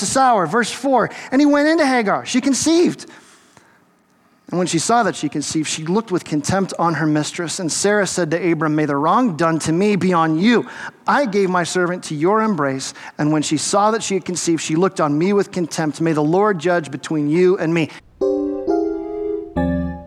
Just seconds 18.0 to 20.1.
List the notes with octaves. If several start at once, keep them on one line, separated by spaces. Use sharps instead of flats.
D4 G4 C5 C#5
E4 G4 G#4 F5
D#2 F3 C4 D5 G#5 A6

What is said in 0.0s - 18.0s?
to sour. Verse 4 And he went into Hagar. She conceived. And when she saw that she conceived, she looked with contempt on her mistress. And Sarah said to Abram, May the wrong done to me be on you. I gave my servant to your embrace. And when she saw that she had conceived, she looked on me with contempt. May the Lord judge between you and me.